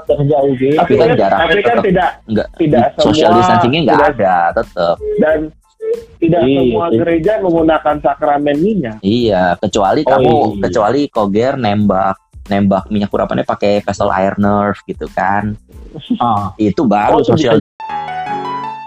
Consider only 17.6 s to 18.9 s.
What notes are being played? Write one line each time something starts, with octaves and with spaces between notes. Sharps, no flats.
A5
D#2 G#5
F#5
C#3 F#3 A3 G#5
B5
A5